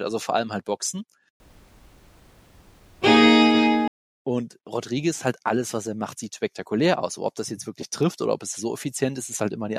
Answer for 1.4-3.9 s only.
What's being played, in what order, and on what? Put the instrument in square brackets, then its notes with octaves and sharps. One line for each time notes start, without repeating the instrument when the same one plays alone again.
[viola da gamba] A#3 D#4 G#4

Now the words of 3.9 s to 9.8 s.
Und Rodriguez halt alles, was er macht, sieht spektakulär aus. Ob das jetzt wirklich trifft oder ob es so effizient ist, ist halt immer die